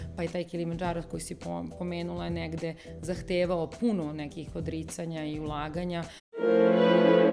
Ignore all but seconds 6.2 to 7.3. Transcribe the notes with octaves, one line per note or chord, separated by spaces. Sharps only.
F3 A3 C#4 E4 A#4
B4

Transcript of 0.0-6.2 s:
pa i taj Kilimanjaro koji si pomenula je negde zahtevao puno nekih odricanja i ulaganja,